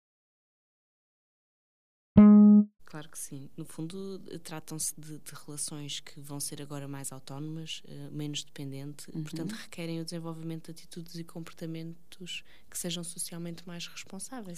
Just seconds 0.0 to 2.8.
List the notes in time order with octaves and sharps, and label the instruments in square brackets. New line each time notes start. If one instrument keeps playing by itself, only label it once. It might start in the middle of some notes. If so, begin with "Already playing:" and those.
[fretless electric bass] G#3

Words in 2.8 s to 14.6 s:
Claro que sim. No fundo, tratam-se de, de, relações que vão ser agora mais autónomas, uh, menos dependentes, uhum. portanto, requerem o desenvolvimento de atitudes e comportamentos que sejam socialmente mais responsáveis.